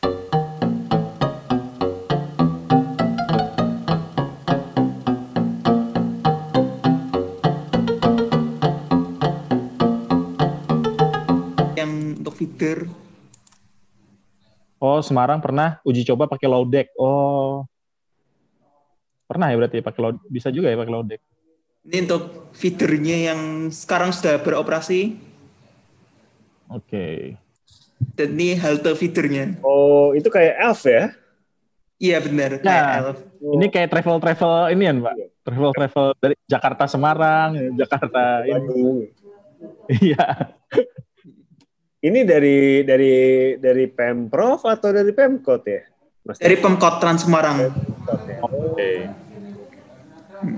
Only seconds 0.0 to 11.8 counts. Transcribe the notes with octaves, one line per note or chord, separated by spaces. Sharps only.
F#2 D5
D#3
A#1
A2 E3
C#2 D#5
B2
F#2
D3 F3
E2
C3 D#3
A#1 E5
F5
A2 E3
F#5
A#1 D#5
G#2 E3
C#2
C#3 F3
C2
B2
A#1
A#2 F3
A#1
G#2 D#3
C2 C5
C3 E3
F#2
D3 F3
A#1 B4
A#4
A#2 F3 B4
A#4
D#2 B4
D3 F3
F2
D3 F3
B1
A#2 F3
F2
D3 F3
D#2
A4
D#3 A4
G#4
F2
D3 F3